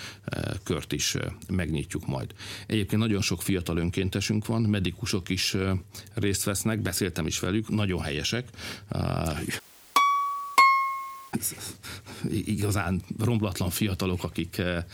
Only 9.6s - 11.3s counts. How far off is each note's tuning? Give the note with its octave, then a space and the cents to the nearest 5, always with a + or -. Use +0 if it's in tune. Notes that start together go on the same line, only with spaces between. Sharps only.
C#6 +35
C#6 -45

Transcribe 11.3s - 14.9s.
igazán romblatlan fiatalok, akik,